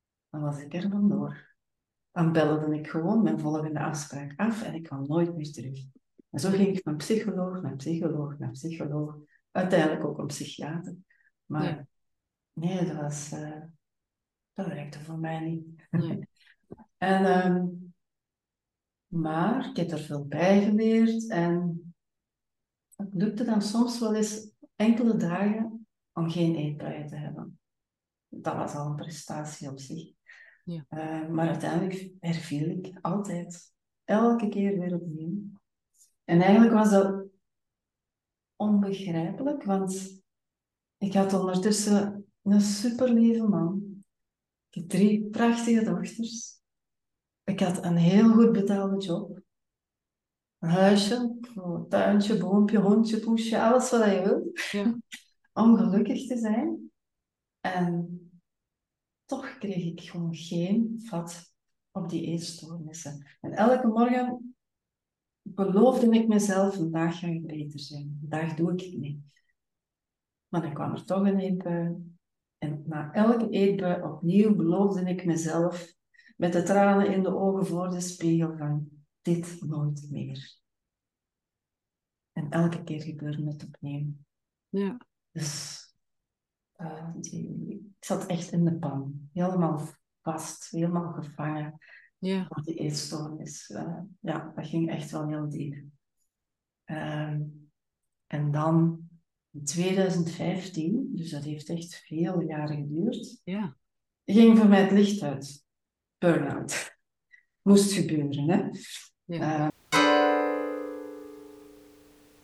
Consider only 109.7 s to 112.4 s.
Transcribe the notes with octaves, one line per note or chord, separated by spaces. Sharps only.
D4 G#4 A4 B4 C5 F#5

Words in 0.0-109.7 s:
dan was ik er vandoor. Dan belde ik gewoon mijn volgende afspraak af en ik kwam nooit meer terug. En zo ging ik van psycholoog naar psycholoog naar psycholoog. Uiteindelijk ook een psychiater. Maar nee, dat was... Uh, dat werkte voor mij niet. Nee. en, um, maar ik heb er veel bij geleerd en het lukte dan soms wel eens enkele dagen om geen eetbuien te hebben. Dat was al een prestatie op zich. Ja. Uh, maar uiteindelijk herviel ik altijd, elke keer weer opnieuw. En eigenlijk was dat onbegrijpelijk, want ik had ondertussen een superlieve man. Ik heb drie prachtige dochters. Ik had een heel goed betaalde job. Een huisje, een tuintje, boompje, hondje, poesje, alles wat je wilt. Ja. Om gelukkig te zijn. En toch kreeg ik gewoon geen vat op die eetstoornissen. En elke morgen beloofde ik mezelf, vandaag ga ik beter zijn. Vandaag doe ik het niet. Maar dan kwam er toch een eetbui. En na elke eetbui opnieuw beloofde ik mezelf, met de tranen in de ogen voor de spiegel, van dit nooit meer. En elke keer gebeurde het opnieuw. Ja. Dus uh, die, ik zat echt in de pan. Helemaal vast, helemaal gevangen. Ja. Door die eetstoornis. Uh, ja, dat ging echt wel heel diep. Uh, en dan in 2015, dus dat heeft echt veel jaren geduurd, ja. ging voor mij het licht uit. Burn-out. Moest gebeuren, hè. Ja.